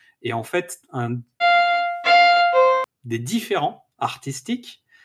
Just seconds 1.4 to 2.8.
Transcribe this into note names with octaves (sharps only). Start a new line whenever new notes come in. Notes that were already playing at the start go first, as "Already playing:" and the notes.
Already playing: F5
F5
C5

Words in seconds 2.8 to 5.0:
des différents artistiques